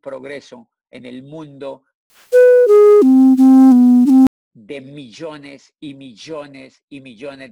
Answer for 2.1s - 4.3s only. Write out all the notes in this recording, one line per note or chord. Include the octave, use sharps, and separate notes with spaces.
B4
G#4
C4
C4
B3
D4
C4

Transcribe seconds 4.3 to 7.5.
de millones y millones y millones